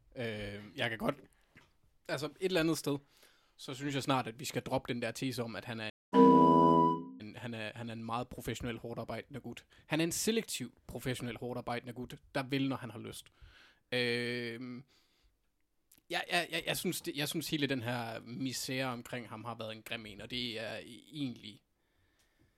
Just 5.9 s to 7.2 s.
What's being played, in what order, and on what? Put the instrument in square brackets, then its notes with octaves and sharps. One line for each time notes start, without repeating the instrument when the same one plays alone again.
[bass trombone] E2 [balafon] G3 C4 A#4 [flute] B5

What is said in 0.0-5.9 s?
Øh, jeg kan godt... Altså, et eller andet sted, så synes jeg snart, at vi skal droppe den der tese om, at han er